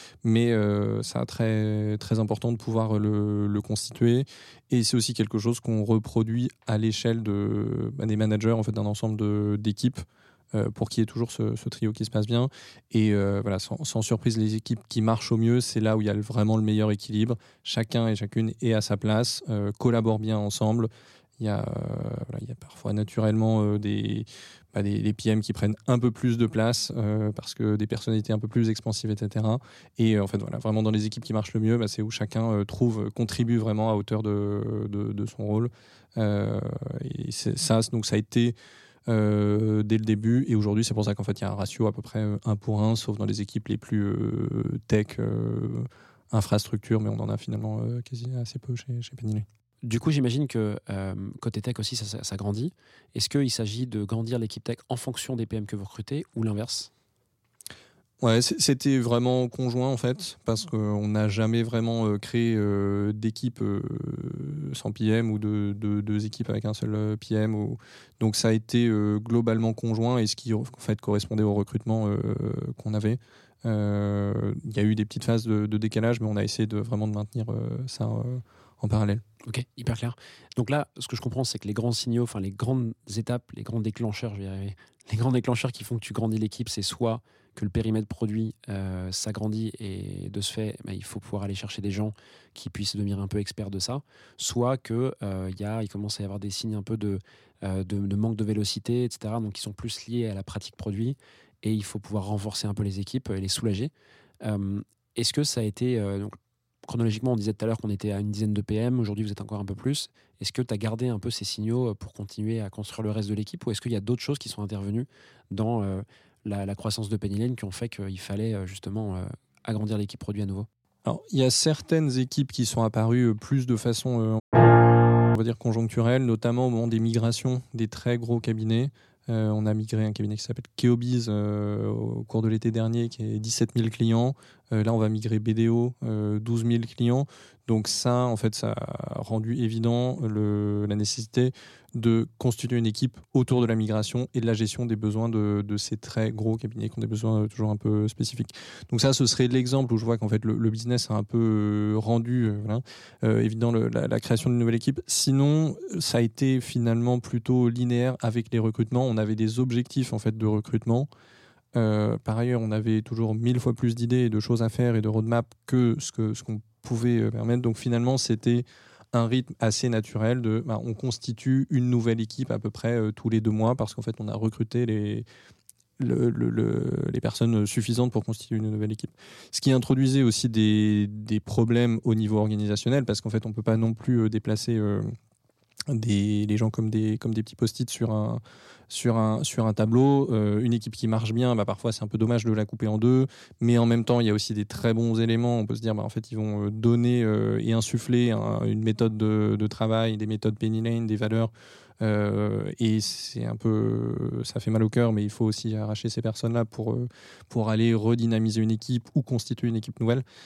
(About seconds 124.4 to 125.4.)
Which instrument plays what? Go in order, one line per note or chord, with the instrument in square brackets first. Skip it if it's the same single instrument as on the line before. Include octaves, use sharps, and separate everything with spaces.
[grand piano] A#1 A#2 F3 A#3 F4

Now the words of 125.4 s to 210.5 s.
va dire, conjoncturelle, notamment au moment des migrations des très gros cabinets. Euh, on a migré un cabinet qui s'appelle Keobiz euh, au cours de l'été dernier, qui est 17 000 clients. Euh, là, on va migrer BDO, euh, 12 000 clients. Donc ça, en fait, ça a rendu évident la nécessité de constituer une équipe autour de la migration et de la gestion des besoins de, ces très gros cabinets qui ont des besoins euh, toujours un peu spécifiques. Donc ça, ce serait l'exemple où je vois qu'en fait le, business a un peu euh, rendu évident la, la création d'une nouvelle équipe. Sinon, ça a été finalement plutôt linéaire avec les recrutements. On avait des objectifs en fait de recrutement. Euh, par ailleurs, on avait toujours mille fois plus d'idées et de choses à faire et de roadmap que ce que ce qu'on pouvait euh, permettre. Donc finalement, c'était un rythme assez naturel bah, on constitue une nouvelle équipe à peu près euh, tous les deux mois parce qu'en fait on a recruté les le- le- le- les personnes suffisantes pour constituer une nouvelle équipe. Ce qui introduisait aussi des, des problèmes au niveau organisationnel parce qu'en fait on peut pas non plus déplacer des, les gens comme des, comme des petits post-it sur un, sur un, sur un tableau. Euh, une équipe qui marche bien, bah, parfois c'est un peu dommage de la couper en deux, mais en même temps il y a aussi des très bons éléments. On peut se dire, bah, en fait ils vont euh, donner euh, et insuffler un- une méthode de, de travail, des méthodes penny lane, des valeurs. Euh, et c'est un peu, ça fait mal au cœur, mais il faut aussi arracher ces personnes-là pour euh, pour aller redynamiser une équipe ou constituer une équipe nouvelle.